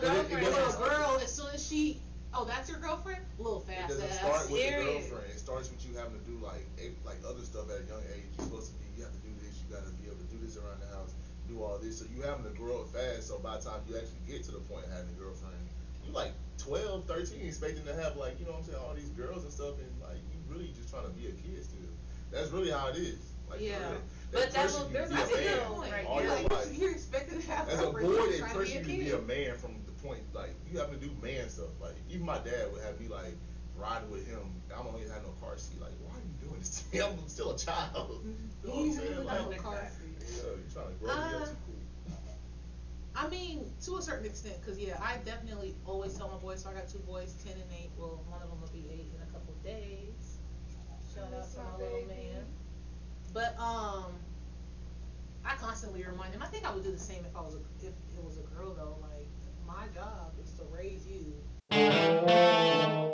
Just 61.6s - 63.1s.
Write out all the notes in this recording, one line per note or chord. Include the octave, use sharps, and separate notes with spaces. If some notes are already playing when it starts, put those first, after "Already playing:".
D3 G#3
E3 G3
E3
F3
A3
E3
D3
D#3